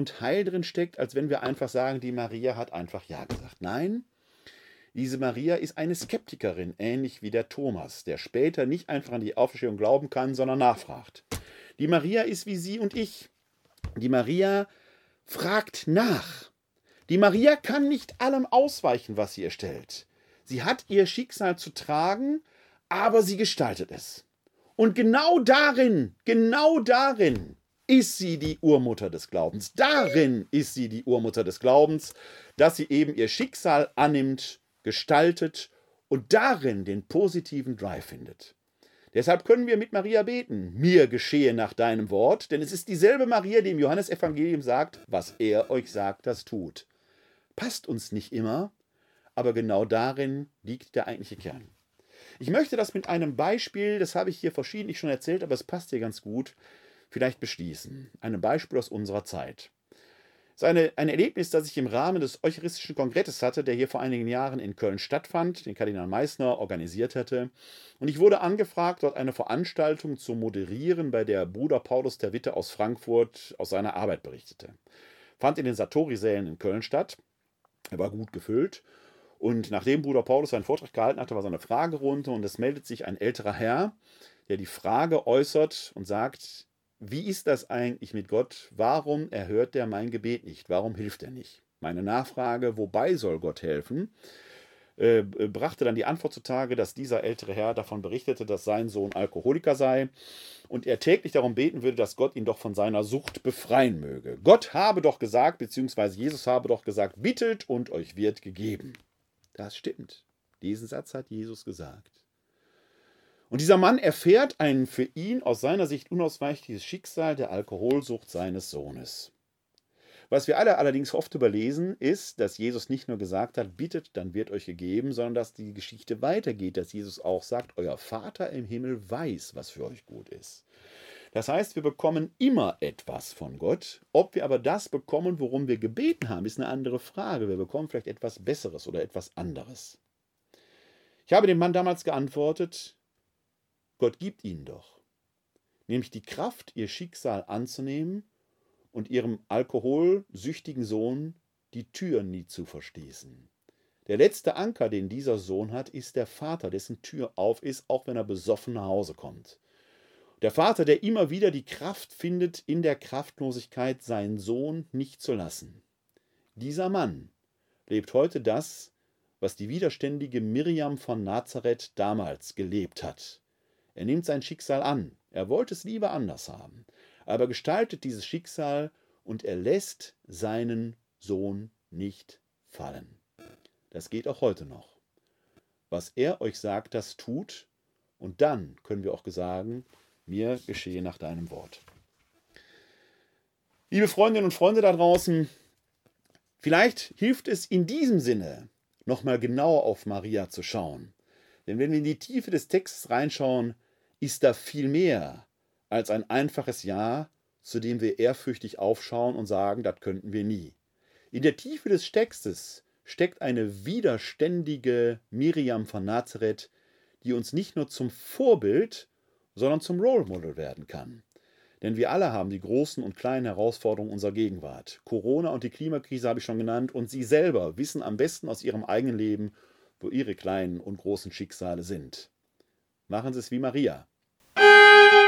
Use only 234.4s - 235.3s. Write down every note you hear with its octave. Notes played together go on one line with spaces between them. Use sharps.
G#4 G5